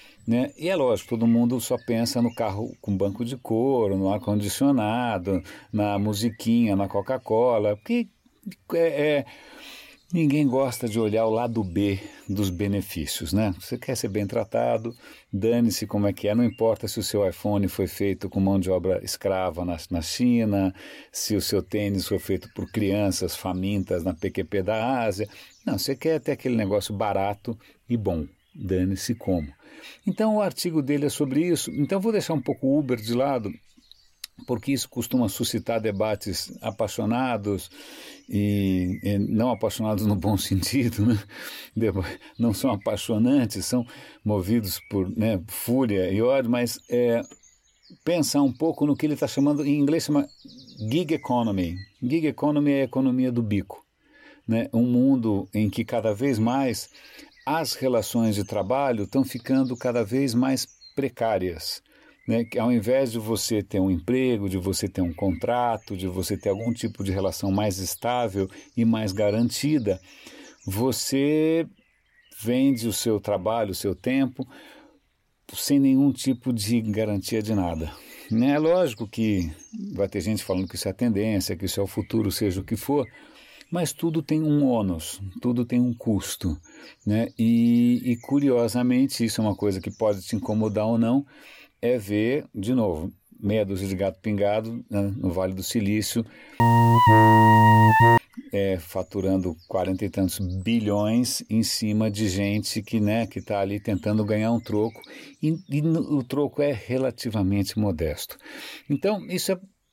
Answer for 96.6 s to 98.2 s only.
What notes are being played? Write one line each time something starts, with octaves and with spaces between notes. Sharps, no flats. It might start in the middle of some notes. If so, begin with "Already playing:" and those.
Already playing: A#2 A#5
B5
A2 A#5
A5
A#2 A#5